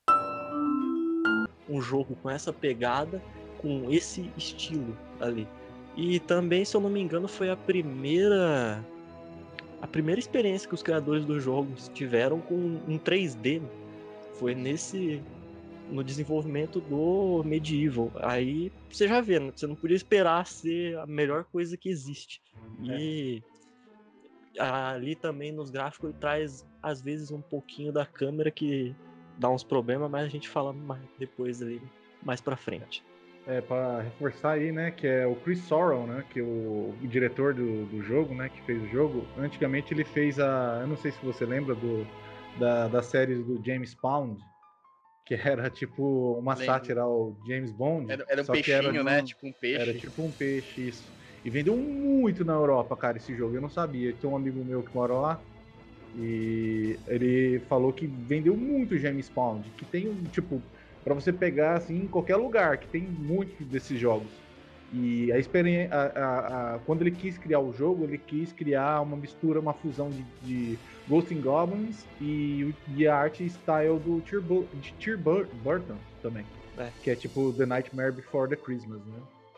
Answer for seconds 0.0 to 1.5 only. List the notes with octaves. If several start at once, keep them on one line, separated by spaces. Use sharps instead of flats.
D5 E6
D5
D5
D4
C4
E4
E4
E4
A3 F6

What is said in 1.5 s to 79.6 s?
um jogo com essa pegada, com esse estilo ali. E também, se eu não me engano, foi a primeira a primeira experiência que os criadores dos jogos tiveram com um 3D. né? Foi nesse no desenvolvimento do Medieval. Aí você já vê, né? você não podia esperar ser a melhor coisa que existe. E ali também nos gráficos ele traz às vezes um pouquinho da câmera que dá uns problemas, mas a gente fala mais depois ali mais pra frente. É, pra reforçar aí, né, que é o Chris Sorrell, né, que é o, o diretor do, do jogo, né, que fez o jogo. Antigamente ele fez a, eu não sei se você lembra do da, da série do James Bond, que era tipo uma Lembro. sátira ao James Bond. Era, era um peixinho, um- né? Tipo um peixe. Era tipo um peixe, isso. E vendeu muito na Europa, cara, esse jogo. Eu não sabia. Tem um amigo meu que mora lá. E ele falou que vendeu muito James Bond. Que tem um, tipo, pra você pegar assim em qualquer lugar, que tem muitos desses jogos. E a experiência, quando ele quis criar o jogo, ele quis criar uma mistura, uma fusão de, de Ghost and Goblins e, e, a arte style do Tim Burton também. É. Que é tipo The Nightmare Before the Christmas, né?